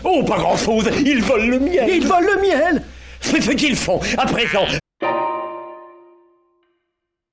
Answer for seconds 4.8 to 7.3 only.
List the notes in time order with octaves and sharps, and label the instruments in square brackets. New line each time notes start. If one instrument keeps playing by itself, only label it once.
[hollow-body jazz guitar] F4 D5 D#5 G5 A#5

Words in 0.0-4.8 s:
Oh, pas grand-chose, ils volent le miel. Ils volent le miel C'est ce qu'ils font. À présent,